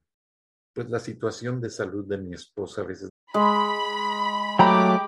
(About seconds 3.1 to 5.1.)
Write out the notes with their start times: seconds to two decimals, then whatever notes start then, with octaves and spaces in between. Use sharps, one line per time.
3.34 G#3 B5
4.59 F#3 A3 G4 G5 A#5 B5 D6